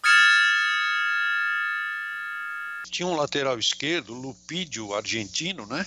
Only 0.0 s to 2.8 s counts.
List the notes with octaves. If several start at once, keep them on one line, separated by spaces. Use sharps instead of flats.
D#6 F6 G#6 A6 C#7 E7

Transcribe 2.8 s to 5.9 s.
Tinha um lateral esquerdo, Lupídio, argentino, né?